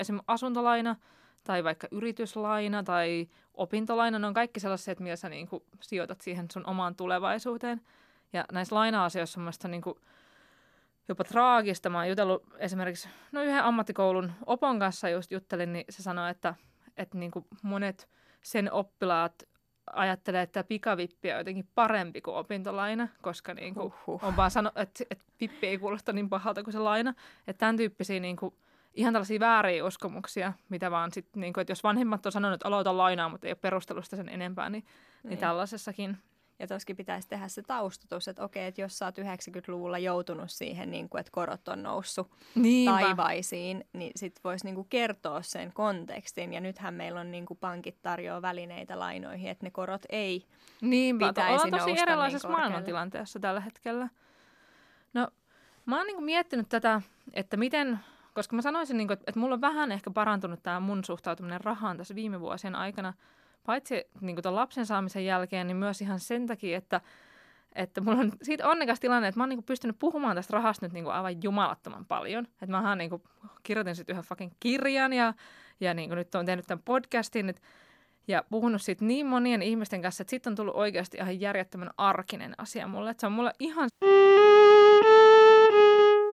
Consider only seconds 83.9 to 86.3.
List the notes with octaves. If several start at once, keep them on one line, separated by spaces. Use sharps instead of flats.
G4
G#4
A4
G#4